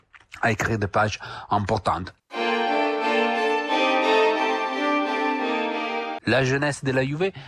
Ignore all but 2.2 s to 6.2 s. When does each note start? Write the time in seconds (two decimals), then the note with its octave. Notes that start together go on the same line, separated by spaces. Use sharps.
2.33 A#3 F4 A4 G5
2.66 A3 D4 A4
3.00 A#3 D4 F4 A4 G5
3.34 D4 A4 A5
3.68 C4 D#4 G4 A5
4.02 A3 D#4 A4 A#5
4.36 C4 G4 A5
4.70 D4 G4
5.04 A3 C4 G4 A5
5.38 A#3 D#4 A4
5.72 A#3 D#4 G4 F5